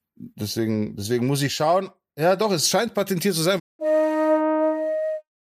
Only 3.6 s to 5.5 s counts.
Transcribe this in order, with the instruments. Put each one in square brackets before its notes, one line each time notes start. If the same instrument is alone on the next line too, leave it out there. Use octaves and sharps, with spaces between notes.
[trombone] D#4 [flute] D#5
[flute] D#5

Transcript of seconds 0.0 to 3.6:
Deswegen, deswegen muss ich schauen. Ja, doch, es scheint patentiert zu sein,